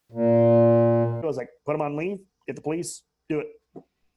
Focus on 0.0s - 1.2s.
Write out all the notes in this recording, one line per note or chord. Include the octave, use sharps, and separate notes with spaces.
A#2